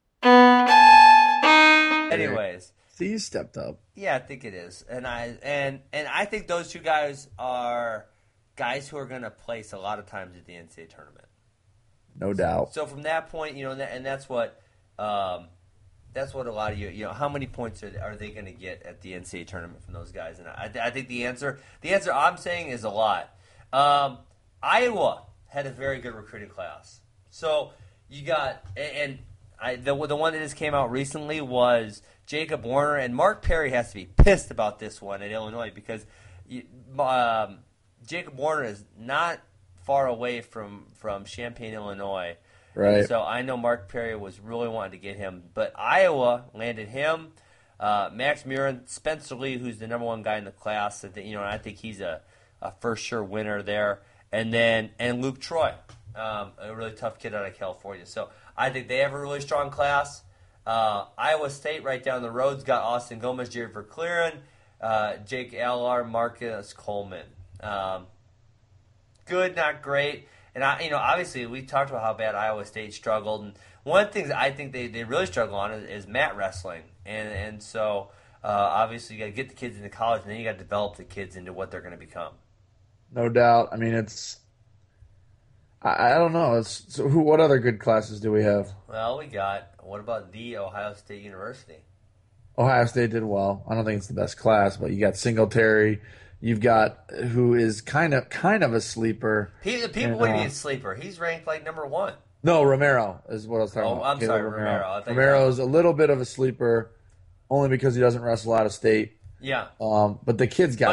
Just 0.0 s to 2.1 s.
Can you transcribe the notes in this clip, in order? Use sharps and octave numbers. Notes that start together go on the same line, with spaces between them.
B3
G#5 A5
D#4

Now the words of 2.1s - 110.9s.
Anyways, You stepped up. yeah, I think it is, and I and and I think those two guys are guys who are going to place a lot of times at the NCAA tournament. No doubt. So from that point, you know, and, that, and that's what um, that's what a lot of you, you know, how many points are, are they going to get at the NCAA tournament from those guys? And I, I think the answer, the answer I'm saying is a lot. Um, Iowa had a very good recruiting class. So you got and. and I, the, the one that just came out recently was Jacob Warner, and Mark Perry has to be pissed about this one at Illinois because you, um, Jacob Warner is not far away from, from Champaign, Illinois. Right. So I know Mark Perry was really wanting to get him, but Iowa landed him. Uh, Max Murin, Spencer Lee, who's the number one guy in the class, I think, you know, I think he's a, a for sure winner there, and then and Luke Troy, um, a really tough kid out of California. So I think they have a really strong class. Uh, Iowa State, right down the road's got Austin Gomez, Jared Verclaren, uh, Jake Allar, Marcus Coleman. Um, good, not great. And I, you know, obviously we talked about how bad Iowa State struggled, and one of the things I think they, they really struggle on is, is mat wrestling, and and so uh, obviously you got to get the kids into college, and then you got to develop the kids into what they're going to become. No doubt. I mean, it's. I, I don't know. It's so who? What other good classes do we have? Well, we got what about the Ohio State University? Ohio State did well. I don't think it's the best class, but you got Singletary. You've got who is kind of kind of a sleeper. He, the people And, would be a sleeper. He's ranked like number one. No, Romero is what I was talking Oh, about. I'm Caleb sorry, Romero. I Romero is a little bit of a sleeper, only because he doesn't wrestle out of state. Yeah, Um, but the kid's got.